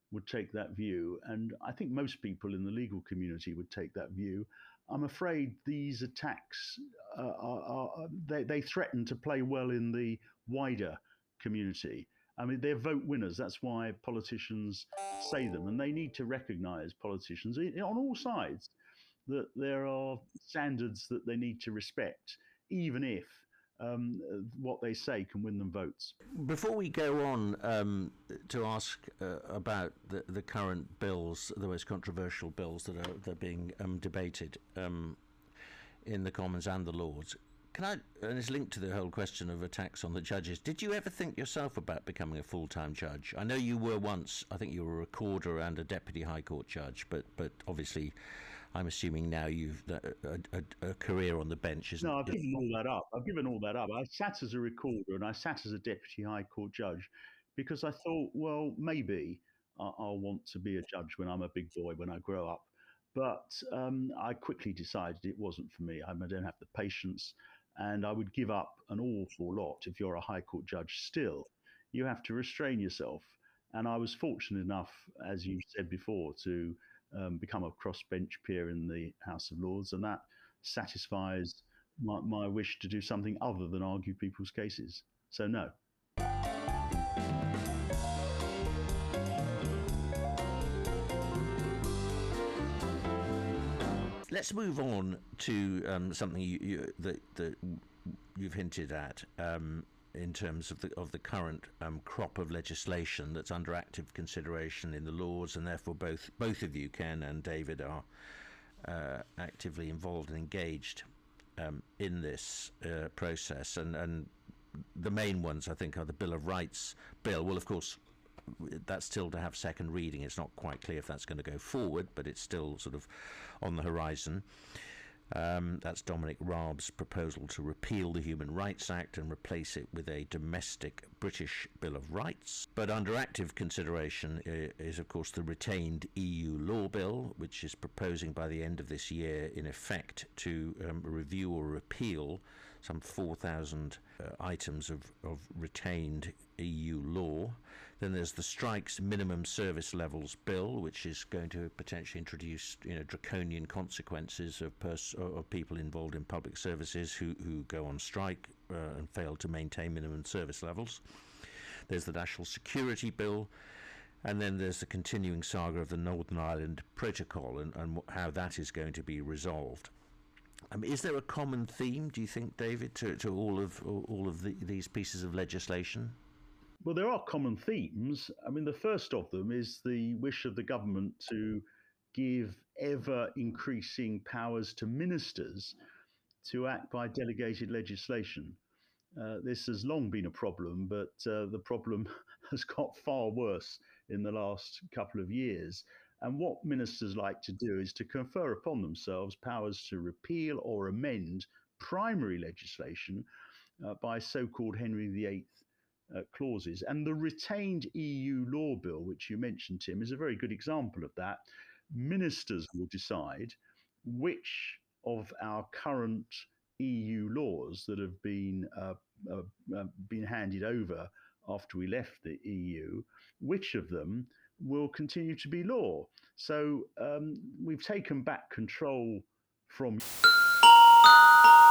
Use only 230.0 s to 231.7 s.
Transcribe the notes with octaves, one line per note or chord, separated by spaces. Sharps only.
F6
A#5 F#7
D#6 F#6
A#5